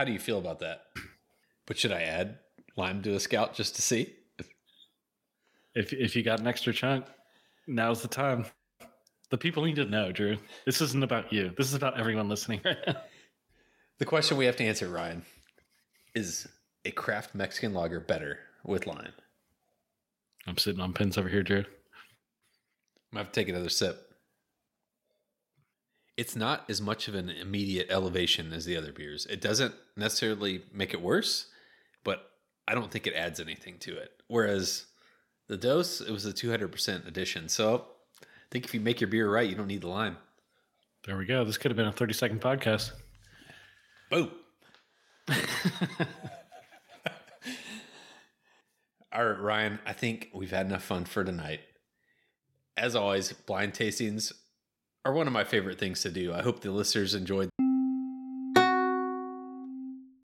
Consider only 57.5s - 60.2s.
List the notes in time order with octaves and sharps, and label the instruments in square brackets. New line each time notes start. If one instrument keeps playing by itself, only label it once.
[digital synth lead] C4
[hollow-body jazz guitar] F#4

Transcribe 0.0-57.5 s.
do you feel about that? But should I add lime to a Scout just to see? If if you got an extra chunk, now's the time. The people need to know, Drew. This isn't about you. This is about everyone listening right now. The question we have to answer, Ryan, is a craft Mexican lager better with lime? I'm sitting on pins over here, Drew. I'm gonna have to take another sip. It's not as much of an immediate elevation as the other beers. It doesn't necessarily make it worse, but I don't think it adds anything to it. Whereas the Dos, it was a 200% addition. So I think if you make your beer right, you don't need the lime. There we go. This could have been a 30 second podcast. Boom. All right, Ryan, I think we've had enough fun for tonight. As always, blind tastings are one of my favorite things to do. I hope the listeners enjoyed